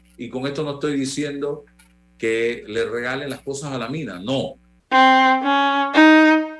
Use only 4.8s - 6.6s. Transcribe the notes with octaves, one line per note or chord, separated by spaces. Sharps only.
C4
C#4
D#4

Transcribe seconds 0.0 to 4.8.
Y con esto no estoy diciendo que le regalen las cosas a la mina, no.